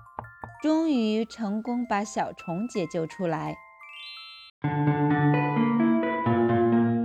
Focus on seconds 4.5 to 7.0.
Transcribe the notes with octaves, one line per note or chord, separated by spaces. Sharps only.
D3
D3
D3
B4
A#3
E4
B4
A#2
A#2
A#3